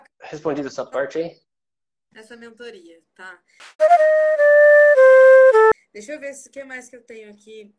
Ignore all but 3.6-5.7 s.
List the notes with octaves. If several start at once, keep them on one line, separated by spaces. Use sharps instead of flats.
D#5
F5
D#5
D5
C5
A4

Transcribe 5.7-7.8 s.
Deixa eu ver o que mais que eu tenho aqui.